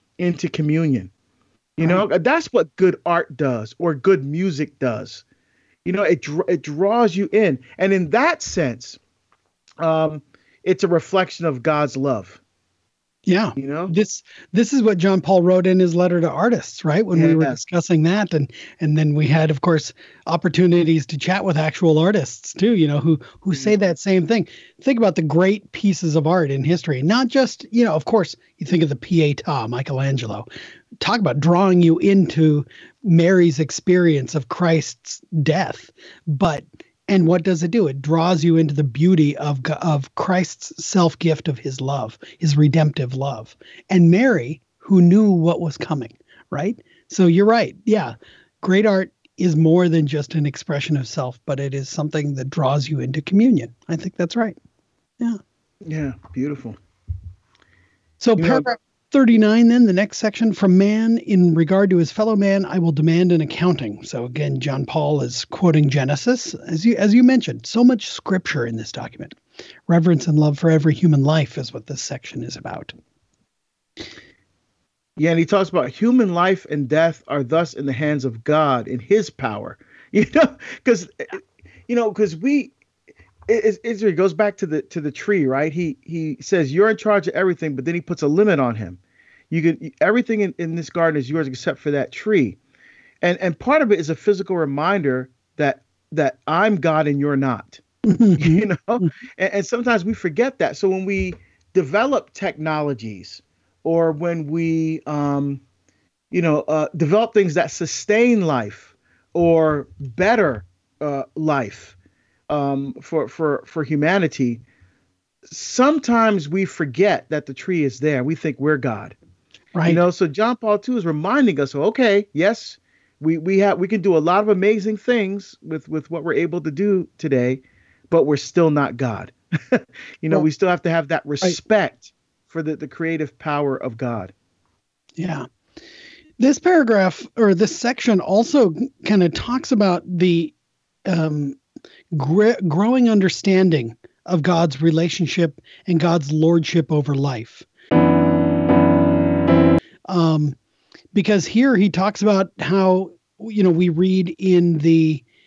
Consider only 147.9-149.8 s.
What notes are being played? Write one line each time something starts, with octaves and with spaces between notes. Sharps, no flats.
F#2 E3 B3 D4
F#2 E3 B3 D4
F#2 E3 C4 E4